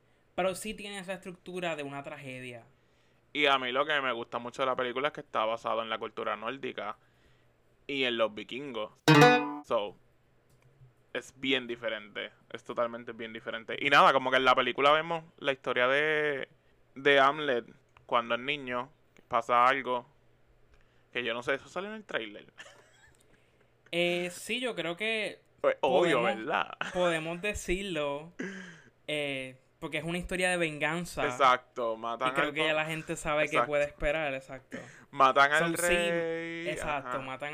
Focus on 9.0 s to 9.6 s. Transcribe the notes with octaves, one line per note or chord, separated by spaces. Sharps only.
D#3
D3
B3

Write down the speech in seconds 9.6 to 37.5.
So, es bien diferente. Es totalmente bien diferente. Y nada, como que en la película vemos la historia de, de Hamlet cuando es niño, pasa algo. Que yo no sé, eso sale en el trailer. Eh, sí, yo creo que Pues, Obvio, Podemos- ¿verdad? podemos decirlo. eh, porque es una historia de venganza. Exacto, Y matan creo al, que ya la gente sabe que Exacto. puede esperar, exacto. matan al Son rey. Exacto, ajá. matan